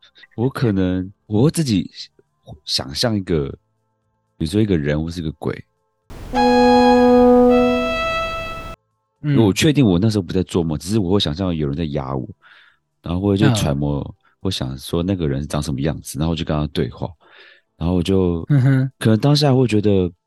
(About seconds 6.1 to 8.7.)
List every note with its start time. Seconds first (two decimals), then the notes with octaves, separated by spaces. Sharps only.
6.35 B3 G#5
7.50 E5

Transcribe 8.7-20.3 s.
嗯，我确定我那时候不在做梦，只是我会想象有人在压我，然后我就揣摩，嗯，我想说那个人长什么样子，然后我就跟他对话，然后我就，嗯哼，可能当下会觉得。